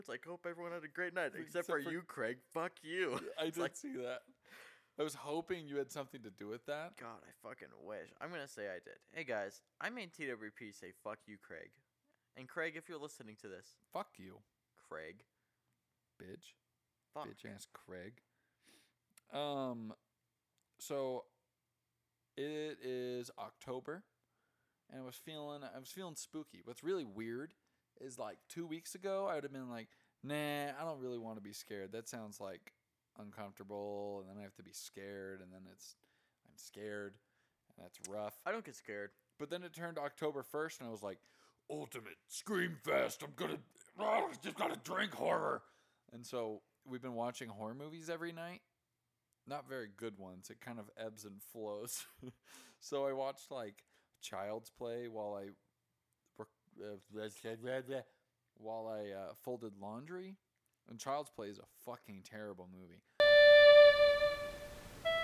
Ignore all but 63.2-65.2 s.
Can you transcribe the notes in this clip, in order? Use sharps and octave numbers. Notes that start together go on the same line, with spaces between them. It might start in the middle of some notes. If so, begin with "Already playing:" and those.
Already playing: D5
E5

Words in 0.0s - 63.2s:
it's like, hope everyone had a great night, except, Except for, for- you, Craig. Fuck you. I did like, see that. I was hoping you had something to do with that. God, I fucking wish. I'm gonna say I did. Hey guys, I made TWP say fuck you, Craig. And Craig, if you're listening to this, Fuck you, Craig, bitch. fuck. Bitch ass Craig. Um, so it is October, and I was feeling I was feeling spooky. What's really weird is like two weeks ago I would have been like, nah, I don't really want to be scared. That sounds like uncomfortable, and then I have to be scared, and then it's I'm scared, and that's rough. I don't get scared. But then it turned October 1st, and I was like, Ultimate Scream Fest. I'm gonna, oh, just gotta drink horror. And so we've been watching horror movies every night. Not very good ones. It kind of ebbs and flows. so I watched like Child's Play while I, uh, while I uh, folded laundry. And Child's Play is a fucking terrible movie.